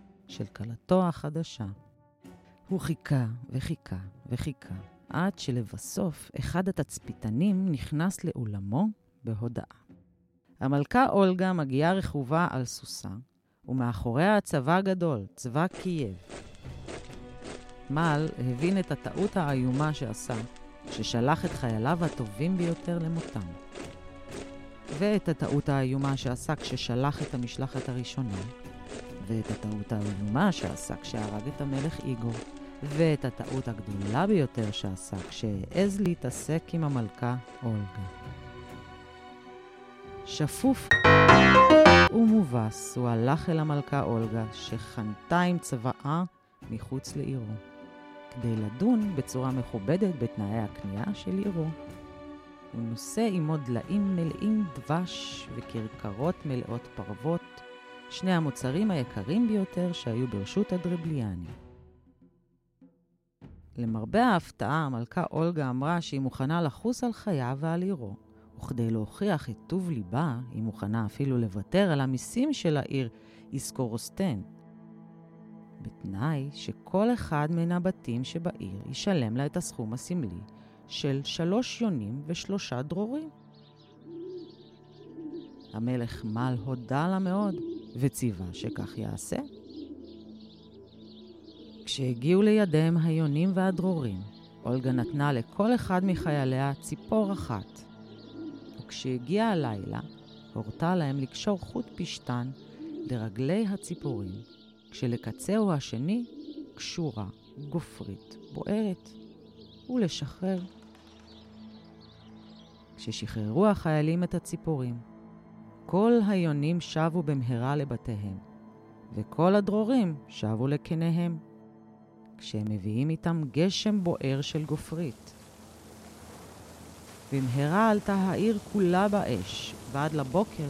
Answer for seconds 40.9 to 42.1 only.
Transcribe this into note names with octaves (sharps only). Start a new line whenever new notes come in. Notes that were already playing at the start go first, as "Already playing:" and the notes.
A#6
G1
C2
C5
D#4
F2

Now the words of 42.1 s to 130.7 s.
ומובס הוא הלך אל המלכה אולגה, שחנתה עם צבאה מחוץ לעירו, כדי לדון בצורה מכובדת בתנאי הקנייה של עירו. הוא נושא עמו דליים מלאים דבש וכרכרות מלאות פרוות, שני המוצרים היקרים ביותר שהיו ברשות הדרבליאני. למרבה ההפתעה, המלכה אולגה אמרה שהיא מוכנה לחוס על חייו ועל עירו, וכדי להוכיח את טוב ליבה, היא מוכנה אפילו לוותר על המיסים של העיר איסקורוסטן, בתנאי שכל אחד מן הבתים שבעיר ישלם לה את הסכום הסמלי של שלוש יונים ושלושה דרורים. המלך מל הודה לה מאוד, וציווה שכך יעשה. כשהגיעו לידיהם היונים והדרורים, אולגה נתנה לכל אחד מחייליה ציפור אחת. וכשהגיע הלילה, הורתה להם לקשור חוט פשתן לרגלי הציפורים, כשלקצהו השני קשורה גופרית בוערת, ולשחרר. כששחררו החיילים את הציפורים, כל היונים שבו במהרה לבתיהם, וכל הדרורים שבו לקניהם. כשהם מביאים איתם גשם בוער של גופרית. במהרה עלתה העיר כולה באש, ועד לבוקר